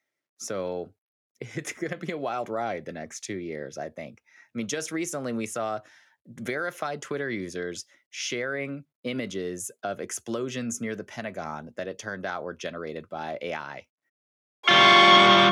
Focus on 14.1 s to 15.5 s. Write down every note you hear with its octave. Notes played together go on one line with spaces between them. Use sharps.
G3 F4 C#6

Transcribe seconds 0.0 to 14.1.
So it's going to be a wild ride the next two years, I think. I mean, just recently we saw verified Twitter users sharing images of explosions near the Pentagon that it turned out were generated by AI.